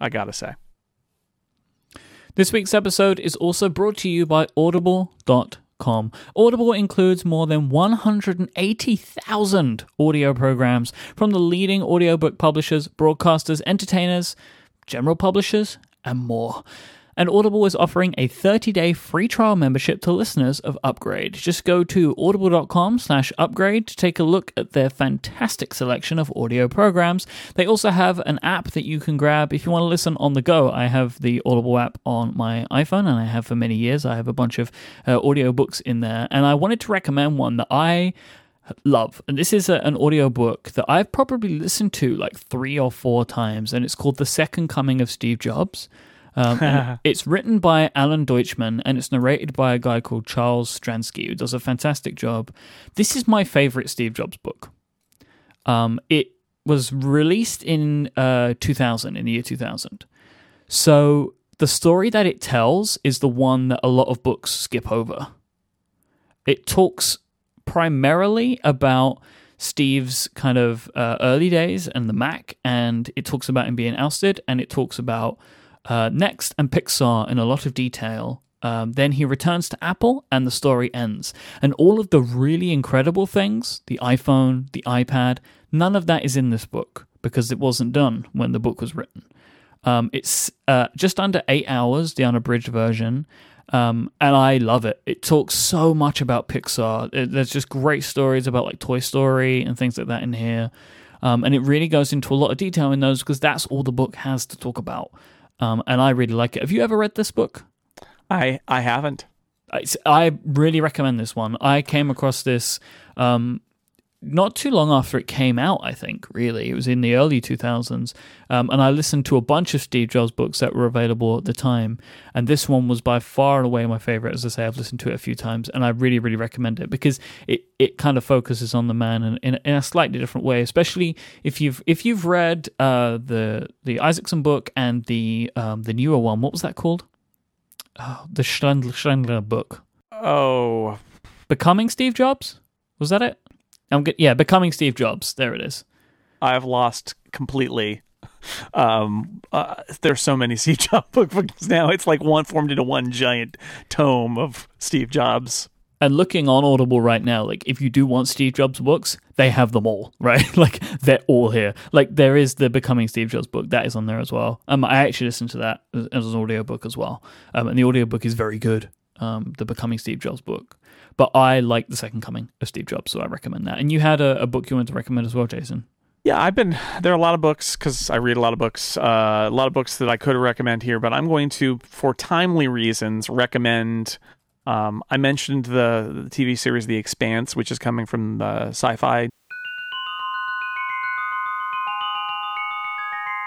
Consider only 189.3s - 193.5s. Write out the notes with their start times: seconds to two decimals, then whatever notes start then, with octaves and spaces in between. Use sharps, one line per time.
189.50 F#6 D#7
189.65 F#6 F7
189.78 F#6 F7
189.92 C6 F#7
190.06 D#6 F7
190.19 C6
190.34 F#6
190.48 F#6
190.61 F#6 D#7
190.76 C6 C#7
190.89 C6 C7
191.03 F#6 C#7
191.18 D#6
191.32 C6
191.46 D#6
191.60 C6
191.73 C6 D#7
191.87 G#5 F7
192.01 D#6 F#7
192.15 G#5 F7
192.29 G#5 F7
192.43 D#6
192.56 D#6 C#7
192.71 D#6
192.84 D#6 C#7
192.98 D#6 G#6
193.12 G#5 A#6
193.26 C6 C7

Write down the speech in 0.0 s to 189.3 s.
I gotta say. This week's episode is also brought to you by Audible.com Com. Audible includes more than 180,000 audio programs from the leading audiobook publishers, broadcasters, entertainers, general publishers, and more and Audible is offering a 30-day free trial membership to listeners of Upgrade. Just go to audible.com slash upgrade to take a look at their fantastic selection of audio programs. They also have an app that you can grab if you want to listen on the go. I have the Audible app on my iPhone, and I have for many years. I have a bunch of uh, audiobooks in there, and I wanted to recommend one that I love. And this is a, an audiobook that I've probably listened to like three or four times, and it's called The Second Coming of Steve Jobs. Um, it's written by Alan Deutschman and it's narrated by a guy called Charles Stransky, who does a fantastic job. This is my favorite Steve Jobs book. Um, it was released in uh, 2000, in the year 2000. So the story that it tells is the one that a lot of books skip over. It talks primarily about Steve's kind of uh, early days and the Mac, and it talks about him being ousted, and it talks about uh, NeXT and Pixar in a lot of detail. Um, then he returns to Apple, and the story ends. And all of the really incredible things the iPhone, the iPad none of that is in this book because it wasn't done when the book was written. Um, it's uh, just under eight hours, the unabridged version, um, and I love it. It talks so much about Pixar. It, there's just great stories about like Toy Story and things like that in here, um, and it really goes into a lot of detail in those because that's all the book has to talk about. Um, and I really like it. Have you ever read this book? I I haven't. I, I really recommend this one. I came across this um, not too long after it came out, I think, really. It was in the early 2000s. Um, and I listened to a bunch of Steve Jobs books that were available at the time. And this one was by far and away my favorite. As I say, I've listened to it a few times and I really, really recommend it because it, it kind of focuses on the man in, in, in a slightly different way, especially if you've if you've read uh, the the Isaacson book and the um, the newer one. What was that called? Oh, the Schlender, Schlender book. Oh. Becoming Steve Jobs? Was that it? I'm good. Yeah, becoming Steve Jobs. There it is. I've lost completely. Um, uh, there's so many Steve Jobs books now. It's like one formed into one giant tome of Steve Jobs. And looking on Audible right now, like if you do want Steve Jobs books, they have them all, right? like they're all here. Like there is the Becoming Steve Jobs book that is on there as well. Um, I actually listened to that as, as an audiobook as well. Um, and the audiobook is very good. Um, the Becoming Steve Jobs book. But I like the Second Coming of Steve Jobs, so I recommend that. And you had a, a book you wanted to recommend as well, Jason. Yeah, I've been there are a lot of books because I read a lot of books, uh, a lot of books that I could recommend here, but I'm going to, for timely reasons, recommend. Um, I mentioned the, the, TV series The Expanse, which is coming from the Syfy